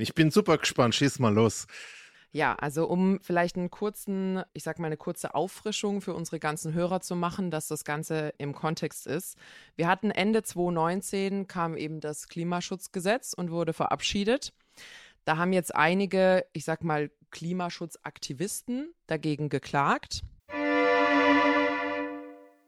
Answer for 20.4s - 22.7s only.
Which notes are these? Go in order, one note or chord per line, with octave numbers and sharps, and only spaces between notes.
D4 B4 D5 F5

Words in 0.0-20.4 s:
Ich bin super gespannt. Schieß mal los. Ja, also um vielleicht einen kurzen, ich sag mal eine kurze Auffrischung für unsere ganzen Hörer zu machen, dass das Ganze im Kontext ist. Wir hatten Ende 2019 kam eben das Klimaschutzgesetz und wurde verabschiedet. Da haben jetzt einige, ich sag mal, Klimaschutzaktivisten dagegen geklagt.